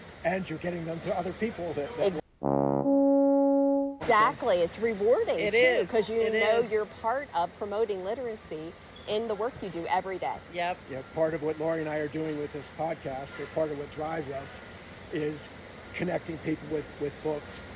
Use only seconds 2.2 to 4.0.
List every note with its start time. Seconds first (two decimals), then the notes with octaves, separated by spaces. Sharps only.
2.43 C#2
2.85 C#4